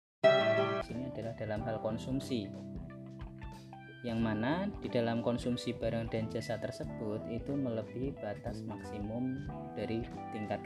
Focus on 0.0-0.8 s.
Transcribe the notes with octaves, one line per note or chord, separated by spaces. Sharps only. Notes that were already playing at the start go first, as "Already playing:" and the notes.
G3 E5
A2
G3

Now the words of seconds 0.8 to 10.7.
sini adalah dalam hal konsumsi. Yang mana di dalam konsumsi barang dan jasa tersebut itu melebihi batas maksimum dari tingkat